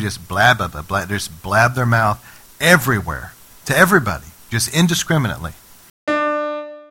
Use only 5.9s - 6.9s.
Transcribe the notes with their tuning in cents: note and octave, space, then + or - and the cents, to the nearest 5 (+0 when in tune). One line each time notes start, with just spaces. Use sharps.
D4 +25